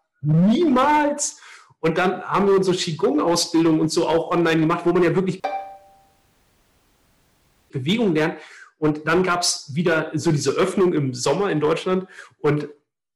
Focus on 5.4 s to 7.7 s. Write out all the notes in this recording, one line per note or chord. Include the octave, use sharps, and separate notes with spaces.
D5 G5